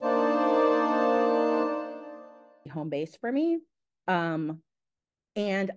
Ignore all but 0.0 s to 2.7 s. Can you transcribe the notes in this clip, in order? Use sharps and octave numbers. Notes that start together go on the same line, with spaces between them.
A#3 D4 D#4 C5 D5 A5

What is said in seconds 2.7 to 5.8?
home base for me. Um, and